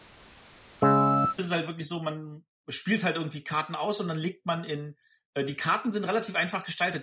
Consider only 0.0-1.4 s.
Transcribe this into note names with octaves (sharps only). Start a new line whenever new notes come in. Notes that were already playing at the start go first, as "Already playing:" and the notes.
C#3 G#3 E6